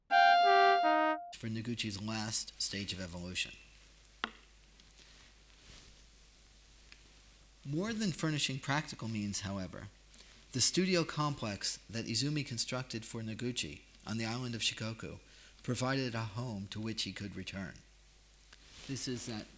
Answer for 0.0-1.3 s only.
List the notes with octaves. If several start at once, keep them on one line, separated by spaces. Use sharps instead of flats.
F5 G5
G4
D#4